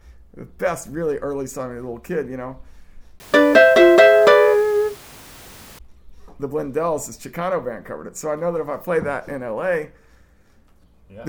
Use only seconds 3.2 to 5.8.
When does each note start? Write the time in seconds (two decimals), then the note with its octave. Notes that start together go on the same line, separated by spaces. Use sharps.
3.33 D4 B4 D5
3.55 C5 E5
3.76 F4 C5 E5
3.98 G#4 C5 E5
4.27 B4 D5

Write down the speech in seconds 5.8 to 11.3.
The Blendells, this Chicano band covered it. So I know that if I play that in LA, Yeah.